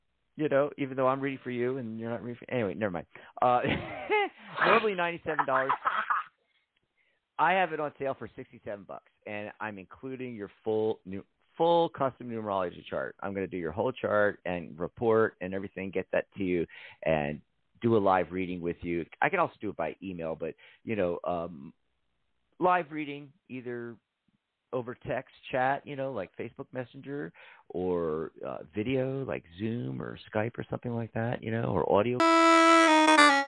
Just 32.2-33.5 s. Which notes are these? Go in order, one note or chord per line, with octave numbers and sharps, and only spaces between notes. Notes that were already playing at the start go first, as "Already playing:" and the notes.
Already playing: E4
D#4
D#4
D4
C#4